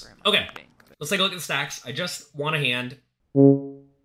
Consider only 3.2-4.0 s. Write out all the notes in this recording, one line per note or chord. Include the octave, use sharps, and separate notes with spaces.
C#3